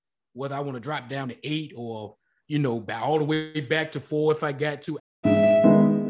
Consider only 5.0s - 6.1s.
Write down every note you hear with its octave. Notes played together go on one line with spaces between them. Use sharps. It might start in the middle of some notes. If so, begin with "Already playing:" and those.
G#2 E5
D#3 G#3 B3 D#4